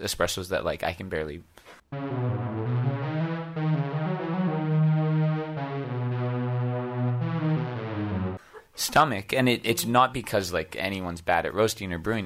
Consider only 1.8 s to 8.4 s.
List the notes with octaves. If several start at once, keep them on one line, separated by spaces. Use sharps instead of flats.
C#3
B2
G#2
B2
A2
B2
C#3
D#3
E3
D#3
C#3
D#3
F#3
E3
F#3
D#3
C#3
B2
B2
E3
D#3
B2
A2
G#2
F#2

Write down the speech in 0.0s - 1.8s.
espressos that like I can barely